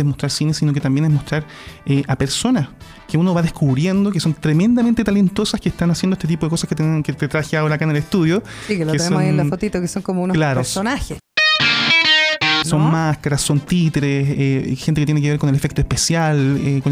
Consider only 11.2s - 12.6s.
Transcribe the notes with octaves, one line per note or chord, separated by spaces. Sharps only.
D#5
D3 A#3
E4
D#4
D#3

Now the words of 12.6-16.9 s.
Son máscaras, son títeres, eh, gente que tiene que ver con el efecto especial, eh, con